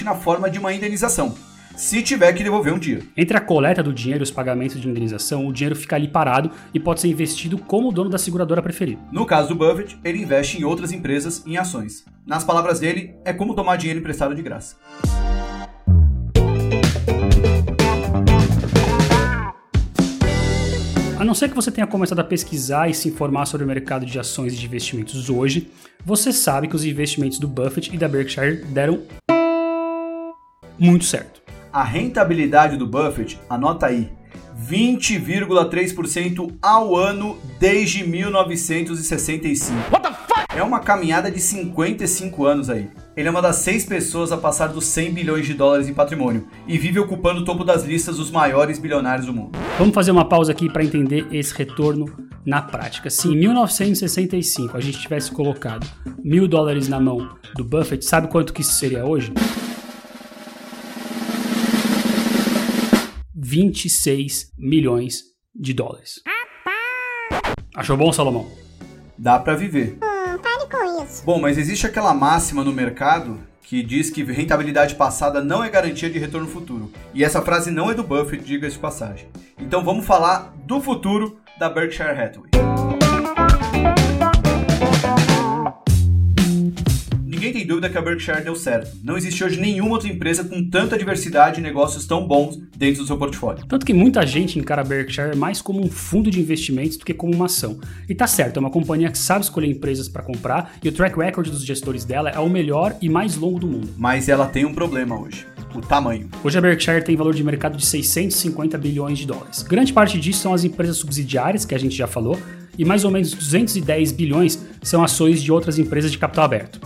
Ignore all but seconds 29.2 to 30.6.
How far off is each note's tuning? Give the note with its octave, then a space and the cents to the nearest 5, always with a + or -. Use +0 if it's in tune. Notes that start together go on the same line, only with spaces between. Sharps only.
E4 +5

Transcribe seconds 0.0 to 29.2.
na forma de uma indenização se tiver que devolver um dia. Entre a coleta do dinheiro e os pagamentos de indenização, o dinheiro fica ali parado e pode ser investido como o dono da seguradora preferido. No caso do Buffett, ele investe em outras empresas em ações. Nas palavras dele, é como tomar dinheiro emprestado de graça. A não ser que você tenha começado a pesquisar e se informar sobre o mercado de ações e de investimentos hoje, você sabe que os investimentos do Buffett e da Berkshire deram